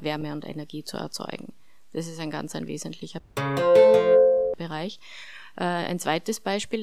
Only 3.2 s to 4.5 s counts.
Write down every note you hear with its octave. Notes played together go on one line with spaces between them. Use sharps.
C#3
F3
A3
F3